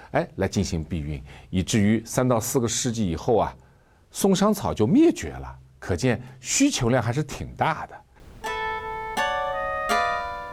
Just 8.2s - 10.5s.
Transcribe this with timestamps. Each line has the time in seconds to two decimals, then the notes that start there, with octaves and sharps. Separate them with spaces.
8.44 A4 B4 E5 A5
8.80 A4
9.17 C#5 D5 F#5 A5
9.53 D#5
9.89 B4 D5 F5